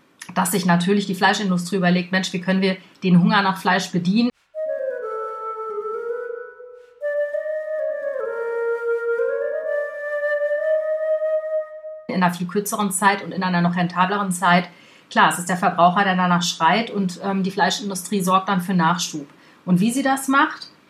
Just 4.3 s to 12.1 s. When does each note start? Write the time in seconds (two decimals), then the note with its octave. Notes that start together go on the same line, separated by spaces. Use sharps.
4.55 D#5
4.67 C#5
4.79 C5
4.91 B4
5.01 A4
5.70 G#4
5.82 A4
5.94 A#4
6.09 B4
7.02 D5
7.17 D5
7.34 D#5
7.79 C#5
7.91 D5
8.03 C#5
8.14 C5
8.20 A4
8.25 A#4
9.19 C5
9.29 C#5
9.41 D5
9.52 D#5
9.64 D5
10.57 D#5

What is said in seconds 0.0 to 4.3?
dass sich natürlich die Fleischindustrie überlegt, Mensch, wie können wir den Hunger nach Fleisch bedienen